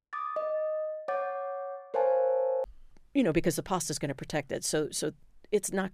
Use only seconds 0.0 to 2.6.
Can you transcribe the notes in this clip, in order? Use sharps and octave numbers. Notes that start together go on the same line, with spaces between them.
D6 D#6 A6
D#5
C#5 F#5 D6 G6 A6
A#4 C5 C#5 F5 G#5 A5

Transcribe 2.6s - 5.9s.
you know, because the pasta is going to protect it. So, so it's not